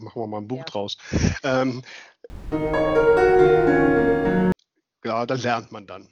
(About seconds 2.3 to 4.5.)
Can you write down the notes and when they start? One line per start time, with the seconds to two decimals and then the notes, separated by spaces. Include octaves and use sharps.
2.52 D#3 D#4
2.73 C#5
2.95 D#3 A#4
3.17 F#4
3.38 D#3 F4
3.67 C#4
3.81 D#3
3.96 A#3
4.25 D#3 F#3